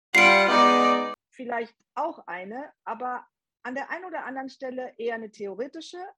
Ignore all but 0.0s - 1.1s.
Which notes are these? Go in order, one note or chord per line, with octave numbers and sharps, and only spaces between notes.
G3 F4 F#5 C7 D7
G#3 B3 D#4 D5